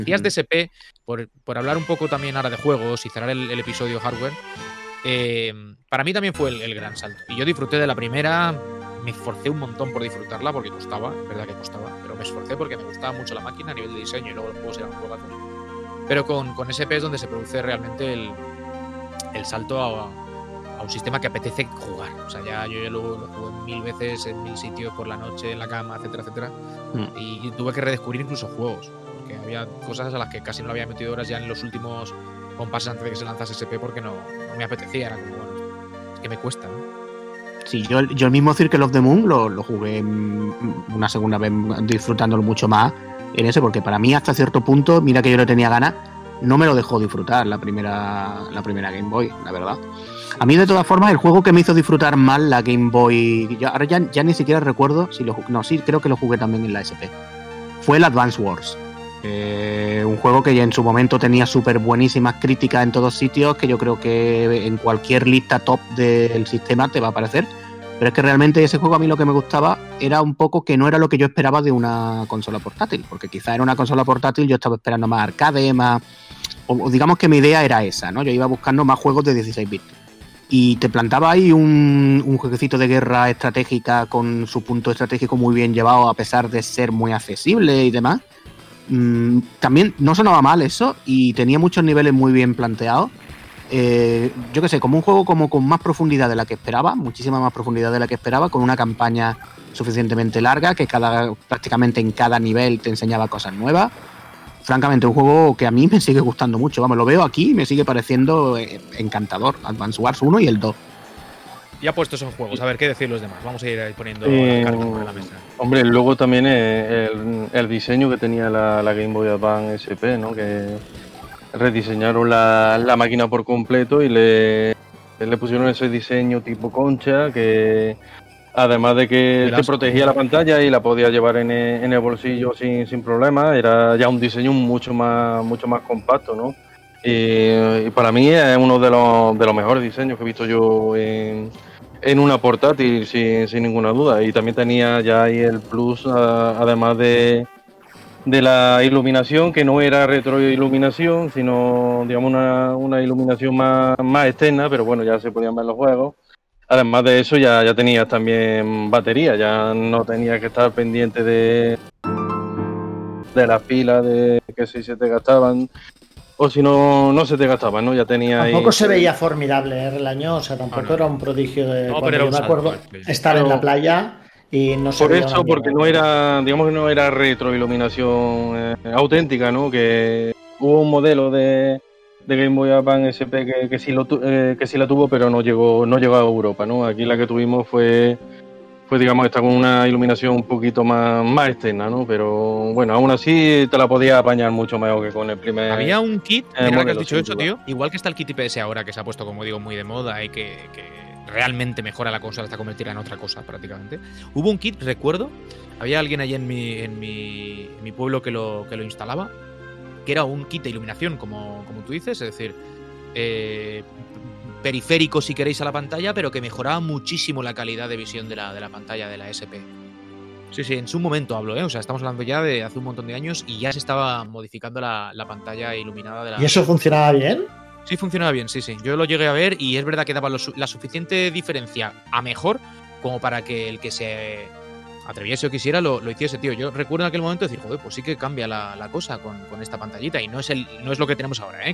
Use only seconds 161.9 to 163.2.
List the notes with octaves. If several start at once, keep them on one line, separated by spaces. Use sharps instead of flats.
G#2 F3 A3 E6
D6
C6 E6
G#2 F3 A3